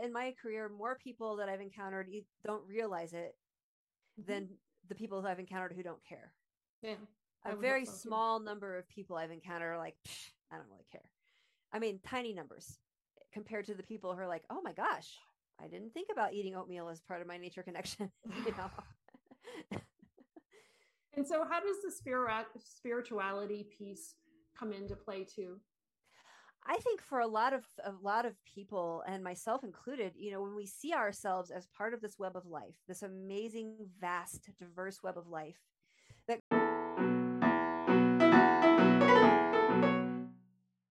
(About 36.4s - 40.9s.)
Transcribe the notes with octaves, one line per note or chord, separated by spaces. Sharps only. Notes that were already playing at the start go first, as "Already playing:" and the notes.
E2 A4
B2 F#3
E2
B2 F#3
E4
E2 F#4
E4
B2 F#3
C#5
B4
A4
E2 G#4
A4
B2 F#3
C#5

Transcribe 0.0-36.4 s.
in my career more people that i've encountered don't realize it mm-hmm. than the people who i've encountered who don't care. Yeah a very small number of people i've encountered are like i don't really care. I mean tiny numbers compared to the people who are like oh my gosh I didn't think about eating oatmeal as part of my nature connection. you know. and so, how does the spirit spirituality piece come into play too? I think for a lot of a lot of people and myself included, you know, when we see ourselves as part of this web of life, this amazing, vast, diverse web of life, that